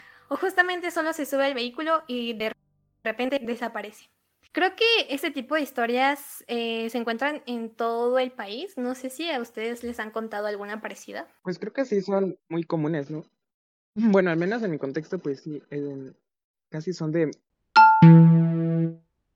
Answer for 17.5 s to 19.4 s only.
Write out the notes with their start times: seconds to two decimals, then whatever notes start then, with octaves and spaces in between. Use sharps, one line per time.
17.76 A5 F6
18.02 E3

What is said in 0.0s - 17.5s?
o justamente solo se sube al vehículo y de repente desaparece. Creo que este tipo de historias eh, se encuentran en todo el país. No sé si a ustedes les han contado alguna parecida. Pues creo que sí son muy comunes, ¿no? Bueno, al menos en mi contexto, pues sí, casi son de,